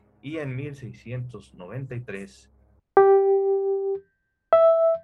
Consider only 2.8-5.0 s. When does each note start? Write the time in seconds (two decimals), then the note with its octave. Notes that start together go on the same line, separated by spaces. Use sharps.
2.97 G4
4.53 E5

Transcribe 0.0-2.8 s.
y en 1693